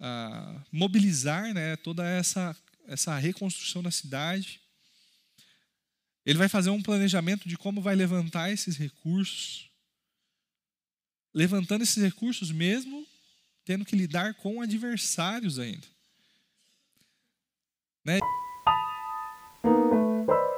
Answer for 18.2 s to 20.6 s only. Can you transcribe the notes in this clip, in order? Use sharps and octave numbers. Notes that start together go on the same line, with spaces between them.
B5
A5 B5 D#6 F7
A#3 B3 D#4
A3 B4
B4 C5 D5 D#5 B5 E6